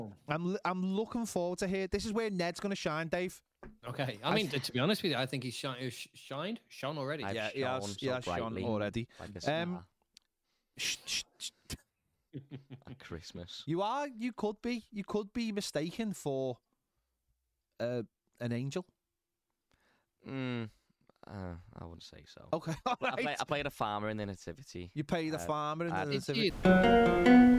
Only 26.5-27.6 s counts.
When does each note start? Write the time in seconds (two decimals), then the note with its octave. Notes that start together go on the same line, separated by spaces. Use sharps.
26.65 F#3
26.84 A#3
27.06 F3
27.26 B3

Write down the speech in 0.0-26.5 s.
I'm I'm looking forward to hear. This is where Ned's going to shine, Dave. Okay, I mean, to be honest with you, I think he's shi- he's shined, shone already. I've yeah, he shone has, so he has shone already. Like Um, star Shh, shh, shh. Christmas. You are, you could be, you could be mistaken for uh, an angel. Mm, Uh, I wouldn't say so. Okay, all I, play. I played a farmer in the nativity. You pay the Uh, farmer in I- the nativity.